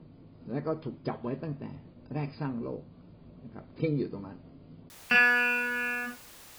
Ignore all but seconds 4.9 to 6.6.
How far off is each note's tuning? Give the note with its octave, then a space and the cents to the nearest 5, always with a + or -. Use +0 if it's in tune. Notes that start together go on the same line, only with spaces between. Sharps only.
B3 -25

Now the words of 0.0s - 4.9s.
และก็ถูกจับไว้ตั้งแต่แรกสร้างโลกนะครับทิ้งอยู่ตรงนั้น